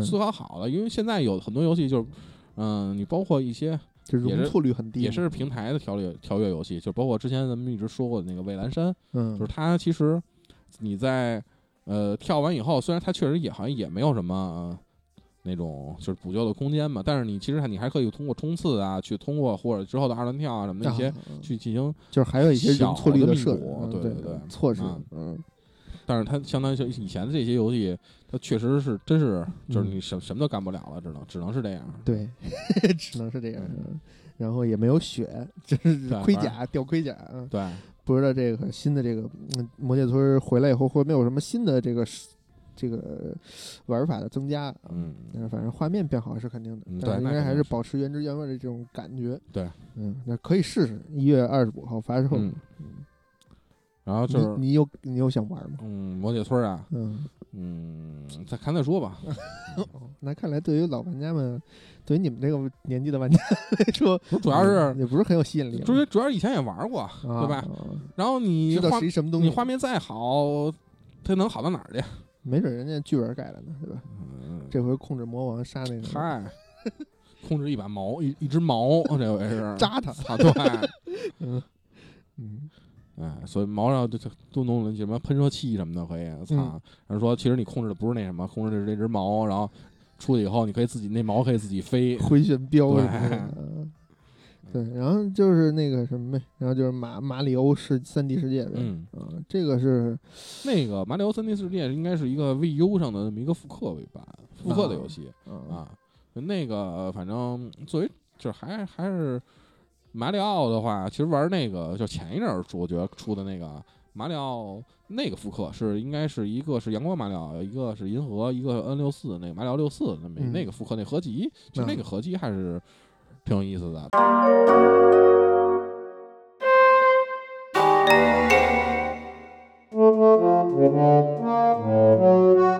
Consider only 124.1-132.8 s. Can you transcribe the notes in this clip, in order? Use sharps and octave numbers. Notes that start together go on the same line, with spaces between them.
G3 A#3 C6
A#4 C#5
F#2 A#3 F#4
D#5
C5
D#3 G3 G#3 F#4 G4
D#2 B4 D5 F5 A#5
C4 G#4 F#5 D6 C#7
A3
A3
F3
C#3
D3
A#3
A2
F#3
F#4